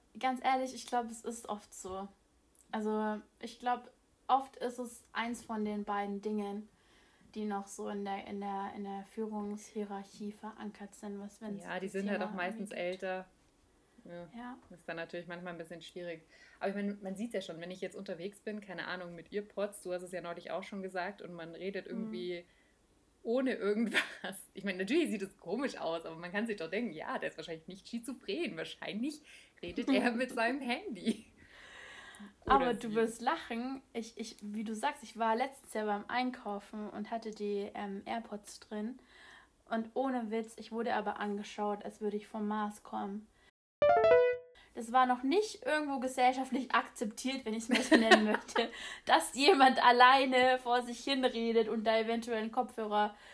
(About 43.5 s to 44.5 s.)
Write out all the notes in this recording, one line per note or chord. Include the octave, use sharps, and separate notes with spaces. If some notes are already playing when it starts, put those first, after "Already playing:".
D5
F5
A4
E5
B4